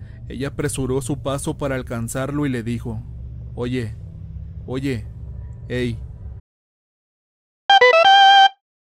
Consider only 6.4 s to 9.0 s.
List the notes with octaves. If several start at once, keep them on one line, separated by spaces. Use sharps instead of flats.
G5
B4
E5
G5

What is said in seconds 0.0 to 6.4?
Ella apresuró su paso para alcanzarlo y le dijo, Oye, oye, hey,